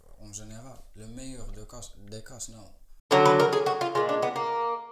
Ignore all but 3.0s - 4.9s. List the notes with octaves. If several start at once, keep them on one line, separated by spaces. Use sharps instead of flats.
D3 F#3 A#4
B4
A#4
G#4
F#4
F4
A#2 G#3 F4
D4
B3
A#3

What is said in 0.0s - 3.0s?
en général le meilleur des cas des cas شنو